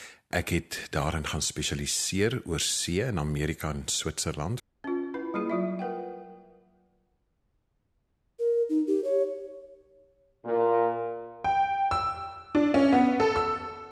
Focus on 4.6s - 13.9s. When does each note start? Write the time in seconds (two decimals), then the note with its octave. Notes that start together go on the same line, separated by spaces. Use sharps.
4.84 C#4 F4
5.14 E4 B4
5.34 G3 A#3 E4 G#4
5.50 F#3 F4 E5
5.79 A#4 B4 F#5 G5
8.39 A#4
8.69 D#4
8.87 G4
9.04 C#5
10.45 A#2
11.44 G5
11.91 E6
12.55 D4
12.74 C#4
12.92 B3
13.20 A4
13.36 E6